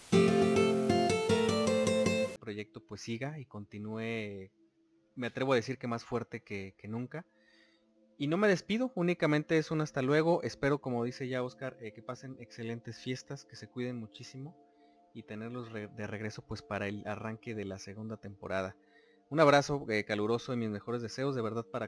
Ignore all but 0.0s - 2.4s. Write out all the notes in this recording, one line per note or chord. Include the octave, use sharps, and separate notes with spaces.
C3 F3 A3 G4
F4
G4
A4
F4
A4
A2 A3 A#4
D5
C5
C5
C5